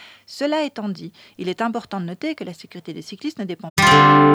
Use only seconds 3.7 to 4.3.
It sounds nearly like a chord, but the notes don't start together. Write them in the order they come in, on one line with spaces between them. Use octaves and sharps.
G3 F4 C4 D3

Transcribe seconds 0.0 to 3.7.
Cela étant dit, il est important de noter que la sécurité des cyclistes ne dépend